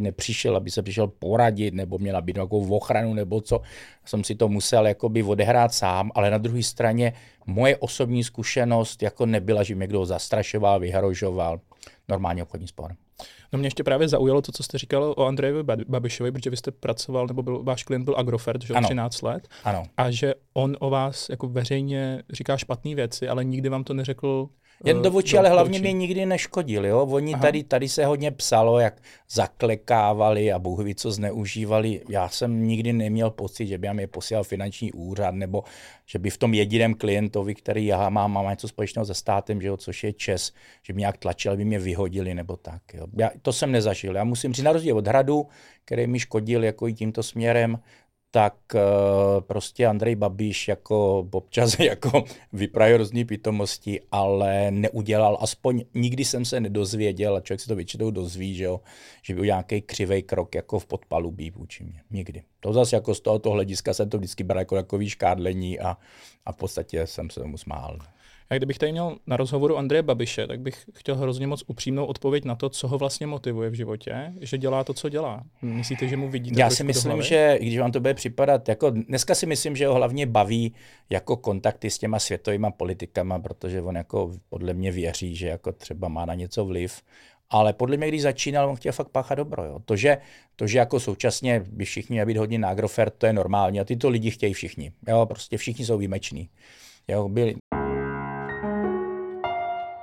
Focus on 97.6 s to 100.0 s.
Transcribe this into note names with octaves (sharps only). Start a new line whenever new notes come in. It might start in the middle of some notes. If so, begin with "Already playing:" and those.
C#2
A#6
G#3
F#4
F5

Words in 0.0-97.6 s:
nepřišel, aby se přišel poradit, nebo měla být nějakou ochranu, nebo co. Jsem si to musel jakoby odehrát sám, ale na druhé straně moje osobní zkušenost jako nebyla, že mě kdo zastrašoval, vyhrožoval. Normálně obchodní spor. No mě ještě právě zaujalo to, co jste říkal o Andrejovi Babišovi, protože vy jste pracoval, nebo byl, váš klient byl Agrofert, že ano. 13 let. Ano. A že on o vás jako veřejně říká špatné věci, ale nikdy vám to neřekl Jen do očí, ale hlavně mě nikdy neškodil. Jo? Oni tady, tady se hodně psalo, jak zaklekávali a Bůh ví, co zneužívali. Já jsem nikdy neměl pocit, že by mě posílal finanční úřad, nebo že by v tom jediném klientovi, který já mám, mám něco společného se státem, že jo, což je Čes, že by nějak tlačil, aby mě vyhodili nebo tak. Jo. Já, to jsem nezažil. Já musím říct, na rozdíl od Hradu, který mi škodil jako i tímto směrem, tak uh, prostě Andrej Babiš jako občas jako vypraje různý pitomosti, ale neudělal, aspoň nikdy jsem se nedozvěděl, a člověk se to většinou dozví, že, jo, že byl nějaký křivý krok jako v podpalubí vůči mě. Nikdy. To zase jako z tohoto hlediska jsem to vždycky bral jako takový škádlení a, a v podstatě jsem se tomu smál. A kdybych tady měl na rozhovoru Andreje Babiše, tak bych chtěl hrozně moc upřímnou odpověď na to, co ho vlastně motivuje v životě, že dělá to, co dělá. Myslíte, že mu vidíte? Já si myslím, že když vám to bude připadat, jako dneska si myslím, že ho hlavně baví jako kontakty s těma světovými politikama, protože on jako podle mě věří, že jako třeba má na něco vliv. Ale podle mě, když začínal, on chtěl fakt páchat dobro. Jo. To, že, to, že jako současně by všichni měli být hodně na Agrofert, to je normální. A tyto lidi chtějí všichni. Jo, prostě všichni jsou výjimeční. Jakoby,